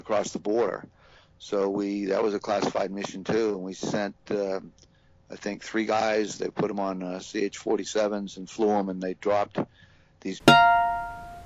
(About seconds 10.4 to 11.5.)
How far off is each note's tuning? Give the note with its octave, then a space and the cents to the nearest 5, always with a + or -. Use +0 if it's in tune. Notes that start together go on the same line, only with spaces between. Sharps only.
F5 +0 A#5 +0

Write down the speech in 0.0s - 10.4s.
across the border. So we that was a classified mission too, and we sent uh, I think three guys. They put them on uh, CH-47s and flew them, and they dropped these